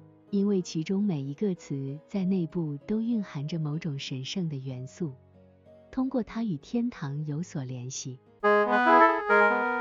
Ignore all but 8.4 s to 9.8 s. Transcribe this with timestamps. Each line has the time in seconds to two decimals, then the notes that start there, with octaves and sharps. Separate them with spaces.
8.44 G#3 G#4
8.66 B3
8.72 B4
8.86 E4 G#4
9.00 A4
9.08 G#4
9.29 G#3 A#4
9.50 B3